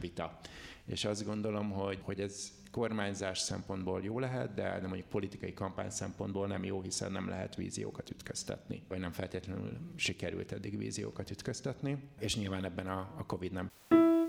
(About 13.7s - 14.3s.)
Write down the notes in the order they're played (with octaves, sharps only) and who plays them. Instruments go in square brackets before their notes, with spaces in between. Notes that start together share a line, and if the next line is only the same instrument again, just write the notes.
[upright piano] E4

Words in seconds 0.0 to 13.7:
vita. És azt gondolom, hogy, hogy ez kormányzás szempontból jó lehet, de, de mondjuk politikai kampány szempontból nem jó, hiszen nem lehet víziókat ütköztetni, vagy nem feltétlenül sikerült eddig víziókat ütköztetni, és nyilván ebben a, a Covid nem